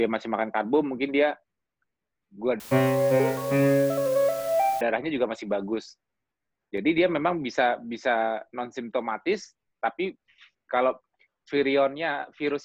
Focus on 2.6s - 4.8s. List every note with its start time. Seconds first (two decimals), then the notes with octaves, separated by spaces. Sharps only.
2.71 C3 C#5
3.10 C3 C5
3.20 G#4
3.24 A#4
3.37 C#5
3.51 C#3
3.90 E5
3.97 C#5
4.06 C5
4.16 C#5
4.29 E5
4.60 G5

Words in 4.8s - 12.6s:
darahnya juga masih bagus. Jadi dia memang bisa bisa non simptomatis tapi kalau virionnya virus